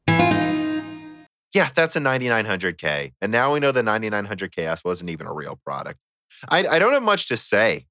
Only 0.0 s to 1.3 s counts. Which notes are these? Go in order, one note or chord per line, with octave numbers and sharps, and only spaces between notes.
E3
F4
D#4